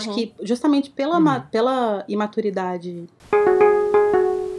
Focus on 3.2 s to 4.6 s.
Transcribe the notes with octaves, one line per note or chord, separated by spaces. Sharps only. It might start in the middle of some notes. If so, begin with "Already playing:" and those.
G#4
F#4
G#4
G#4
F#4